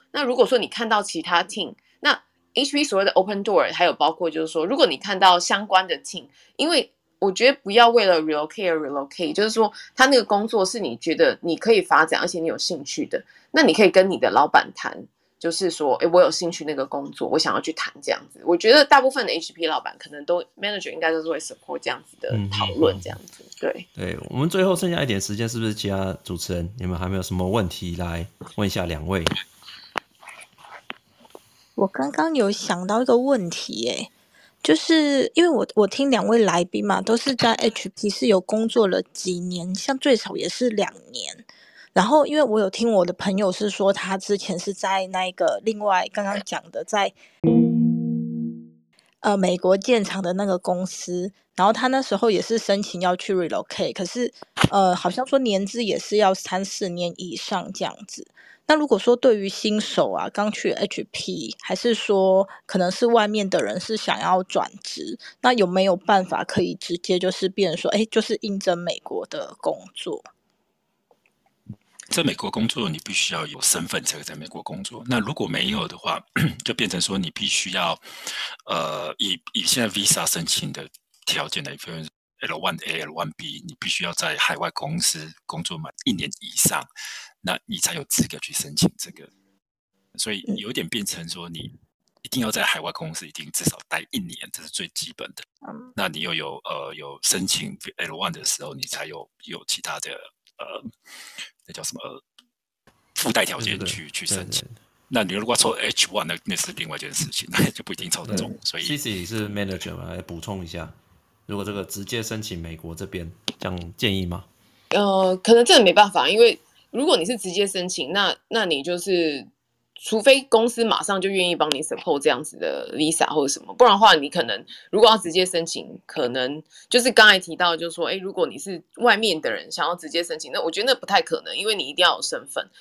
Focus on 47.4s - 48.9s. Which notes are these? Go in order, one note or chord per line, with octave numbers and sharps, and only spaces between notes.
E3 A#3